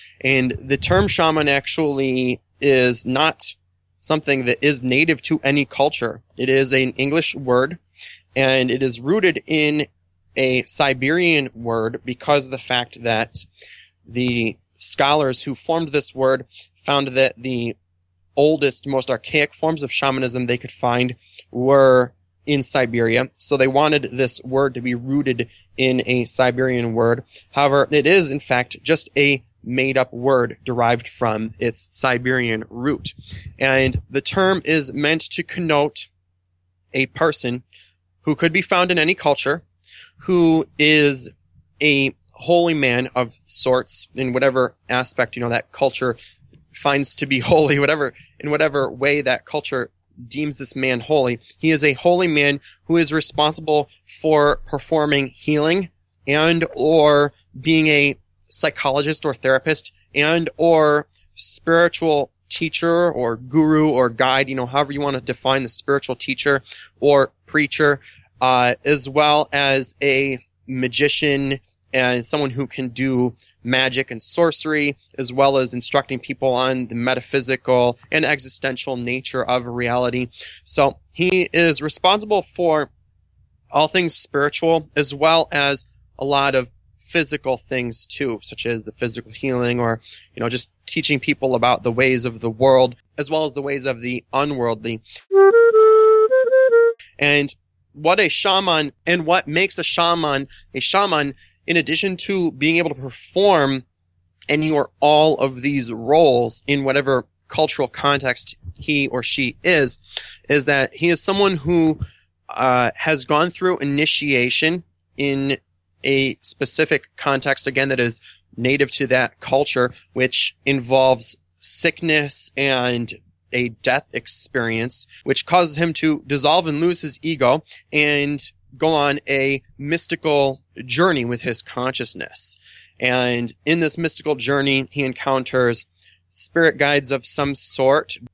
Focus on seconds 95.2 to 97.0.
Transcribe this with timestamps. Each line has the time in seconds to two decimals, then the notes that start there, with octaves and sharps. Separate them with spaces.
95.32 G4
95.52 A#4
95.72 A4
96.30 C5
96.45 A#4
96.50 C5
96.70 A#4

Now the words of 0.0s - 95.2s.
And the term shaman actually is not something that is native to any culture. It is an English word and it is rooted in a Siberian word because of the fact that the scholars who formed this word found that the oldest, most archaic forms of shamanism they could find were in Siberia. So they wanted this word to be rooted in a Siberian word. However, it is in fact just a made up word derived from its Siberian root. And the term is meant to connote a person who could be found in any culture who is a holy man of sorts in whatever aspect, you know, that culture finds to be holy, whatever, in whatever way that culture deems this man holy. He is a holy man who is responsible for performing healing and or being a psychologist or therapist and or spiritual teacher or guru or guide, you know, however you want to define the spiritual teacher or preacher, uh, as well as a magician and someone who can do magic and sorcery, as well as instructing people on the metaphysical and existential nature of reality. So he is responsible for all things spiritual, as well as a lot of physical things too, such as the physical healing or, you know, just teaching people about the ways of the world, as well as the ways of the unworldly.